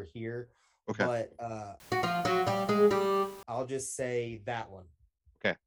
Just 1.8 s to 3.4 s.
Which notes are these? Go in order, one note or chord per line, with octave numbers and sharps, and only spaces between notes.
F#4
F3 F4
F#3 F#4
G3 G4
G#3 G#4
G3 G4